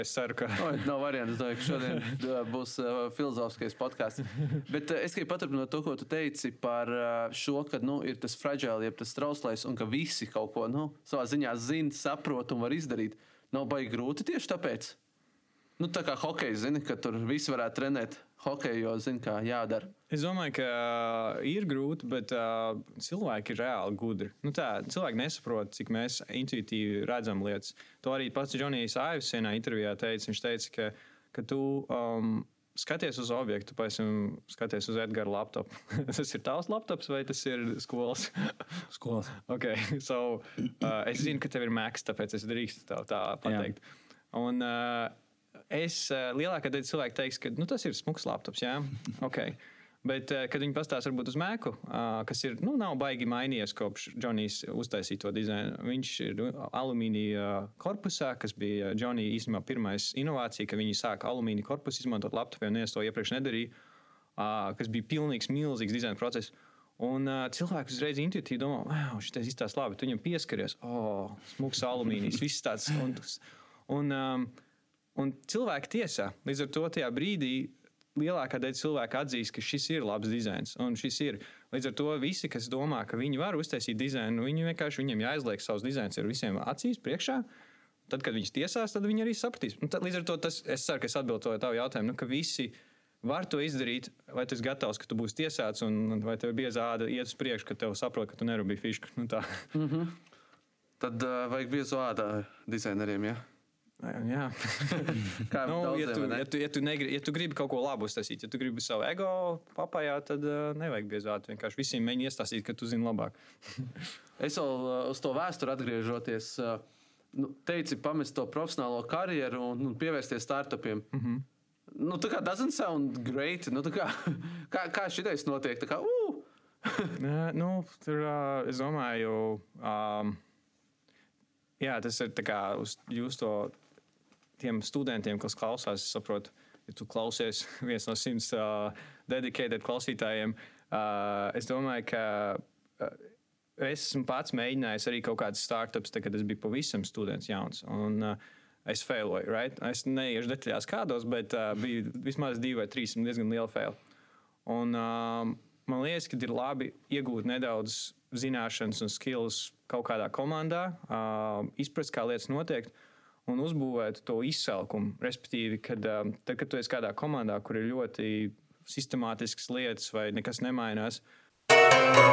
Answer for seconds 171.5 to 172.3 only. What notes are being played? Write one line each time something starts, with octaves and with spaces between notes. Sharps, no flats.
F#4 A#4 E5 F#5
C4
B2 C#5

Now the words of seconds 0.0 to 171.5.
Es ceru, ka. Oi, nav variantu. Es domāju, ka šodien būs uh, filozofiskais podkāsts. Bet uh, es tikai paturpinot to, ko tu teici par uh, šo, ka nu, ir tas fragile, jeb tas trauslais, un ka visi kaut ko nu, savā ziņā zina, saprot un var izdarīt. Nav baigi grūti tieši tāpēc. Nu, tā kā hockey, zini, ka tur visi varētu trenēt hokeju, jo zina, kā jādara. Es domāju, ka ir grūti, bet uh, cilvēki ir reāli gudri. Nu, tā, cilvēki nesaprot, cik mēs intuitīvi redzam lietas. To arī pats Džonijs Aivs vienā intervijā teica. Viņš teica, ka, ka tu um, skaties uz objektu, pēc skaties uz Edgara laptopu. tas ir tavs laptops vai tas ir skolas? Skolas. okay, so, uh, es zinu, ka tev ir Macs, tāpēc es drīkstu tā, tā pateikt. Jā. Un, uh, es uh, lielākā daļa cilvēku teiks, ka nu, tas ir smags laptops. Jā, okay. Bet, uh, kad viņi pastāsta varbūt uz mēku, uh, kas ir, nu, nav baigi mainījies kopš Džonijs uztaisīja to dizainu. Viņš ir alumīnija korpusā, kas bija Džonija īstenībā pirmais inovācija, ka viņi sāka alumīnija korpusu izmantot laptopiem, es to iepriekš nedarīju, uh, kas bija pilnīgs, milzīgs dizaina process. Un uh, cilvēks uzreiz intuitīvi domā, wow, šis izstāsta labi, tu viņam pieskaries, oh, smūgs alumīnijas, viss tāds. Un, un, um, un cilvēki tiesā līdz ar to tajā brīdī lielākā daļa cilvēku atzīst, ka šis ir labs dizains. Un šis ir. Līdz ar to visi, kas domā, ka viņi var uztaisīt dizainu, viņi vienkārši viņiem jāizliek savs dizains ar visiem acīs priekšā. Tad, kad viņas tiesās, tad viņi arī sapratīs. Un tad, līdz ar to tas, es ceru, ka es atbildēju tavu jautājumu, nu, ka visi var to izdarīt, vai tu esi gatavs, ka tu būsi tiesāts, un vai tev ir bieza āda iet uz priekšu, ka tev saprot, ka tu nerūpīgi fišku. Nu, tā. mm -hmm. Tad uh, vajag biezu ādā dizaineriem. Ja? Jā, kā nu, daudziem, ja, tu, ne? ja, tu, ja, tu negri, ja tu gribi kaut ko labu uztaisīt, ja tu gribi savu ego papajāt, tad uh, nevajag biezāt. Vienkārši visiem mēģini iestāstīt, ka tu zini labāk. es vēl uh, uz to vēsturi atgriežoties. Uh, nu, teici, pamest to profesionālo karjeru un, un pievērsties startupiem. Mm -hmm. Nu, tā kā doesn't sound great. Nu, kā, kā, kā šitais notiek? Tā kā, uh! Nē, nu, tur uh, es domāju, um, jā, tas ir kā uz jūs to tiem studentiem, kas klausās, es saprotu, ja tu klausies viens no simts uh, dedicated klausītājiem, uh, es domāju, ka uh, es esmu pats mēģinājis arī kaut kādas startups, tad, kad es biju pavisam students jauns. Un, uh, es failoju, right? Es neiešu detaļās kādos, bet uh, bija vismaz divi vai trīs diezgan liela fail. Un, uh, man liekas, ka ir labi iegūt nedaudz zināšanas un skills kaut kādā komandā, uh, izprast, kā lietas notiek un uzbūvēt to izsalkumu. Respektīvi, kad, um, tad, kad tu esi kādā komandā, kur ir ļoti sistemātiskas lietas vai nekas nemainās,